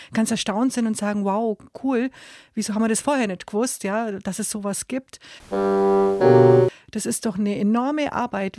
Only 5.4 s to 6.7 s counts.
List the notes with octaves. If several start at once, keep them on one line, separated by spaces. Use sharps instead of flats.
G2 G3
B2 D3 F#3 A#3 G4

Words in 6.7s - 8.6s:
Das ist doch eine enorme Arbeit.